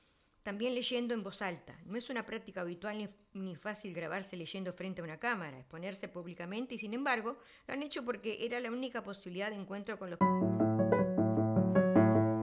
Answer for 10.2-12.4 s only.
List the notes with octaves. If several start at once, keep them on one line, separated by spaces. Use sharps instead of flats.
F#3 B5
A2
A2 E5
F#3 C#5
B4
F#3 C#5
A2
A2
F#3
F#3 C#5
A2
A2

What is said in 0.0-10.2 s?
también leyendo en voz alta. No es una práctica habitual ni, fácil grabarse leyendo frente a una cámara, exponerse públicamente y sin embargo lo han hecho porque era la única posibilidad de encuentro con los